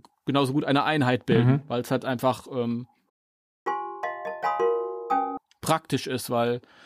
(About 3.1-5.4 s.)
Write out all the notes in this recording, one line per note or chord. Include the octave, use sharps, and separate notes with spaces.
F4 G4 C5 G#5 C6
D#5 F5 A5 C6
D#5 A5
C#5 F5 G#5 B5 C6 D#6
F4 F#4 A#4 C6
C#4 B4 G5 G#5 D#6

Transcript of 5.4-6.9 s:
praktisch ist, weil